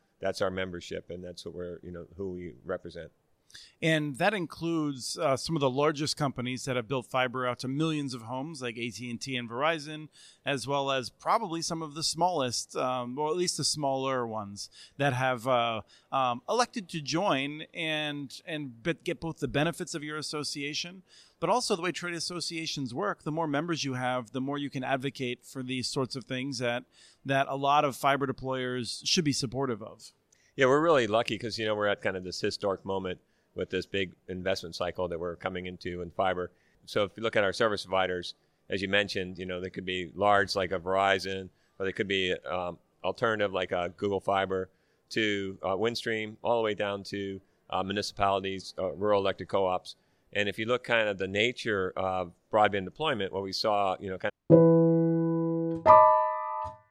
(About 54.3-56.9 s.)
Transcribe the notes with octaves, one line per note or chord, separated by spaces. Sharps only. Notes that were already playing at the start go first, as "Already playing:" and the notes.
E3 B4
D#5 A5 B5 D6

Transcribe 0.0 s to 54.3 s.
that's our membership, and that's what we're you know who we represent and that includes uh, some of the largest companies that have built fiber out to millions of homes, like AT and T and Verizon, as well as probably some of the smallest, um, or at least the smaller ones that have uh, um, elected to join and and get both the benefits of your association, but also the way trade associations work. The more members you have, the more you can advocate for these sorts of things that that a lot of fiber deployers should be supportive of. Yeah, we're really lucky because you know we're at kind of this historic moment with this big investment cycle that we're coming into in fiber. So if you look at our service providers, as you mentioned, you know, they could be large like a Verizon, or they could be um, alternative like a Google Fiber to uh, Windstream, all the way down to uh, municipalities, uh, rural electric co-ops. And if you look kind of the nature of broadband deployment, what we saw, you know, kind